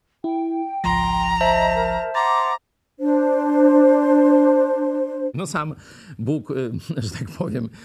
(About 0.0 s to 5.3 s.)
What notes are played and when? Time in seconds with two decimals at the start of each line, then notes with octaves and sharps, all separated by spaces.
0.24 E4 G5
0.84 G#1 C#2 F3 A#5 C6 A#6
1.41 C5 D#5 E5 A5
1.75 A#4
2.15 F#5 A#5 C6 D6 A6
3.00 D4 C5